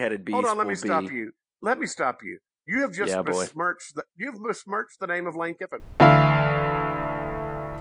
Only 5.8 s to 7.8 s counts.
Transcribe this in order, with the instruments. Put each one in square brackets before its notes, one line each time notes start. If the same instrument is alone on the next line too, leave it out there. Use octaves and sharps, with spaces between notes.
[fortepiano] D2 E3 F5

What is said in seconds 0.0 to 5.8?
headed beast. Hold on, let me be... stop you. Let me stop you. You have just yeah, besmirched the, you've besmirched the name of Lane Kiffin